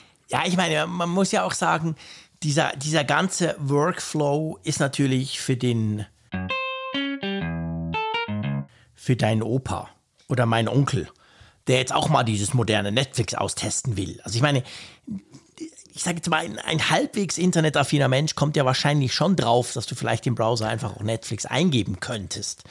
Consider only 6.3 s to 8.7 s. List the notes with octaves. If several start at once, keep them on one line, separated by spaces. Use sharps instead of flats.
F#2
C5
C#4
G3
E2
A4
A#4
G#2
C#2